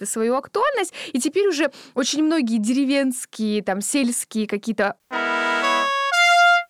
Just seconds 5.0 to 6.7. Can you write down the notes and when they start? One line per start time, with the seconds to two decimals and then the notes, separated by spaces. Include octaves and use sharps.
5.11 G#3 B3 E4 A#4
5.62 C#5
6.12 F5